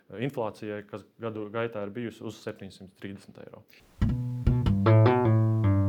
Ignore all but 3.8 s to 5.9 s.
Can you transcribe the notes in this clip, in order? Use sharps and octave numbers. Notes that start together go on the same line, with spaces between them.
A2
B2
B2
G2
A2
B2
A2
G2